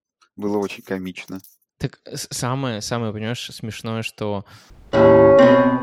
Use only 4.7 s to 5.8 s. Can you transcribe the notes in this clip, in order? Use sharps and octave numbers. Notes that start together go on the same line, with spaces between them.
D#2 A2 C#4
B2 C4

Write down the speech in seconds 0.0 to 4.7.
было очень комично. Так самое, самое, понимаешь, смешное, что